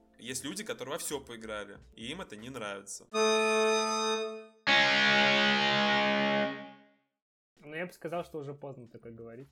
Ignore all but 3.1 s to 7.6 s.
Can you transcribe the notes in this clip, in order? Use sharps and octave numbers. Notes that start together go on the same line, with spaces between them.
A3 D#6
G#3 C#4